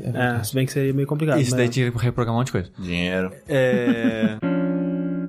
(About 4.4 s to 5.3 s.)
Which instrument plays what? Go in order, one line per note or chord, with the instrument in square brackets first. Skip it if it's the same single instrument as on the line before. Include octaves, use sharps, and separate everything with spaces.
[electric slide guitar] F3 C#4 D4